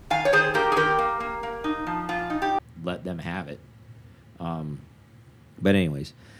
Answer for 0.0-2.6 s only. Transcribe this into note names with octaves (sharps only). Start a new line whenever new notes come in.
D#3 F5 G#5
C#5
D#3 G#4 C5
A#3 G4 A#4
G#4
D#3 G4 A#4
A#3
A#3
A#3
D#4
F3
A#2 F4
D#4
G4